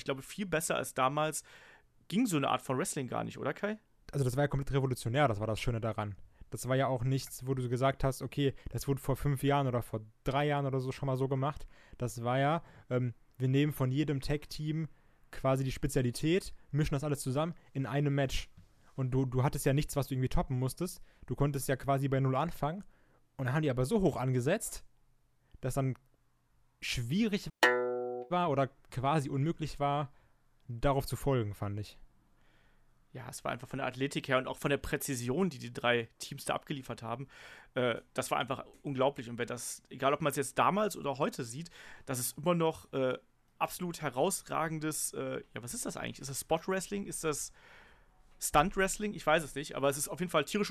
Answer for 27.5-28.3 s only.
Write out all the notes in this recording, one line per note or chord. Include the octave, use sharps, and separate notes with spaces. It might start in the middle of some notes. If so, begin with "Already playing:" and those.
B2